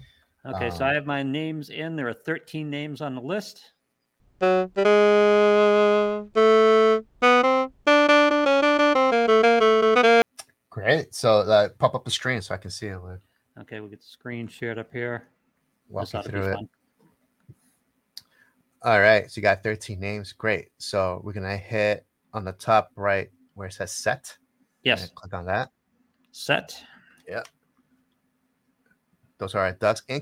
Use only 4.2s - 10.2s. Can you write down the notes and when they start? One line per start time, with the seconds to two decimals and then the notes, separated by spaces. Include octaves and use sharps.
4.42 F#3
4.77 G3
4.85 G#3
6.36 A3
7.22 B3
7.43 C4
7.87 D4
8.09 D4
8.31 D4
8.46 C#4
8.62 D4
8.78 D4
8.95 C4
9.12 A#3
9.28 A3
9.43 A#3
9.60 A3
9.82 A3
9.96 B3
10.03 A#3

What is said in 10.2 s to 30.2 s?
Great. So uh, pop up the screen so I can see it. Okay, we'll get the screen shared up here. Walk you ought to be through it. fun. All right. So you got 13 names. Great. So we're gonna hit on the top right where it says set. Yes, click on that. set. Yeah. Those are our ducks in